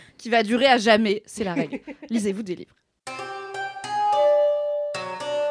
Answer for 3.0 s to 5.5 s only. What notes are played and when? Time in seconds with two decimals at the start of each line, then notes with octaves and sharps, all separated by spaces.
3.07 C4
3.19 G4
3.54 G5
3.84 G#4
4.12 D5
4.94 F#3
5.20 D4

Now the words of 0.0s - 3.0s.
qui va durer à jamais. C'est la règle. Lisez-vous des livres.